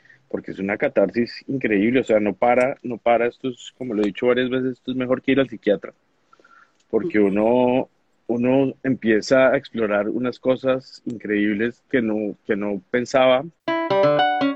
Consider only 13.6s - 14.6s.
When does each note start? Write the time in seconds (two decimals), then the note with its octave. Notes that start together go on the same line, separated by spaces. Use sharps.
13.68 E4
13.90 G3
14.03 D3
14.19 F#5
14.41 C#4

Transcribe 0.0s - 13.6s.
porque es una catarsis increíble, o sea, no para, no para, esto es, como lo he dicho varias veces, esto es mejor que ir al psiquiatra, porque uno, uno empieza a explorar unas cosas increíbles que no, que no pensaba,